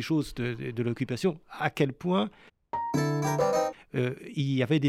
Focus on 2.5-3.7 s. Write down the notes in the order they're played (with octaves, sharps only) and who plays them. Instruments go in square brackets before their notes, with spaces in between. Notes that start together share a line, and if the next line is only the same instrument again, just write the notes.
[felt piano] A#5
[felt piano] D3 [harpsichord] E4 A4
[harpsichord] E4 G4 A#4
[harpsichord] C3 G3 [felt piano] B4
[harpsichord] C4 D#4